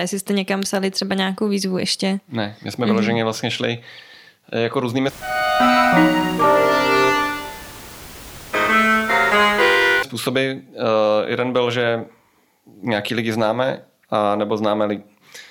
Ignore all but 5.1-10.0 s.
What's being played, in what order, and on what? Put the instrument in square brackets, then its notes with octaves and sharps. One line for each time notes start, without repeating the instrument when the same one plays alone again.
[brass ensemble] D#5 F5 F#5
[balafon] B3 [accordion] G5 B5 E6
[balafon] F3 D#4 [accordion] F#3 A#5
[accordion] C3 A#4 [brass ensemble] D4 [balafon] D5 A5 D6
[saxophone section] F2 G#2 D#3 A3 C5 D#5
A3
F#2 C3 F#3 A#4 F5
G#3
F4 G4 A#4 B4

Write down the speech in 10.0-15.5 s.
způsoby. Uh, jeden byl, že nějaký lidi známe, a nebo známe, li,